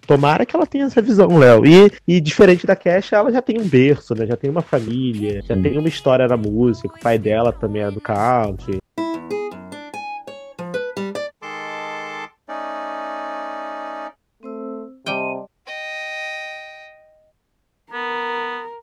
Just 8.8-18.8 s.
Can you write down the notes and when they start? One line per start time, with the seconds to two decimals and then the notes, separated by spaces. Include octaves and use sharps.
8.98 E4
9.14 E2
9.30 G#4
9.51 F#2
9.72 D4
9.94 G#5
10.27 C#5
10.59 F3
10.74 B4
10.97 G3
11.15 D5
11.42 D#3 G#3 A4 A5 C6 D6
12.49 A3 C#4 D#4 D5
14.43 A3 C4 C5 E6
15.06 C3 G3 D#5 G5 A5 C6 D#7
15.67 D#5 G5
17.93 B3 A#4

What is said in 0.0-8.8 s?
Tomara que ela tenha essa visão, Léo. E, e diferente da Cash, ela já tem um berço, né? Já tem uma família, já tem uma história na música. O pai dela também é do country.